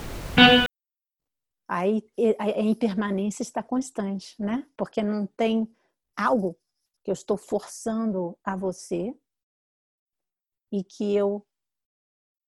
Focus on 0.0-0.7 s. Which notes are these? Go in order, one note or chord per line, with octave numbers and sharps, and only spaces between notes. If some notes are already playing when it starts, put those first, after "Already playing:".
B3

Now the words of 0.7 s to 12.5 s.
aí a impermanência está constante, né? Porque não tem algo que eu estou forçando a você e que eu